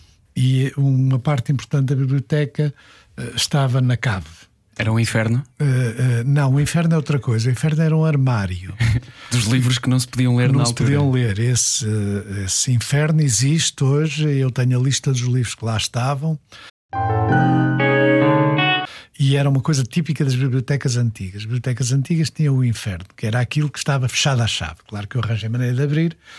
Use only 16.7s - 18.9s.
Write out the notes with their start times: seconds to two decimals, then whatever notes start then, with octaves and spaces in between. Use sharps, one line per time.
16.93 F#2 A2 G5 C6
17.09 A4 F#5
17.29 C3 F3 A3 D#4 G5 F#6
17.80 C#4 D#4 G#4 C#5
18.22 D3
18.58 F#4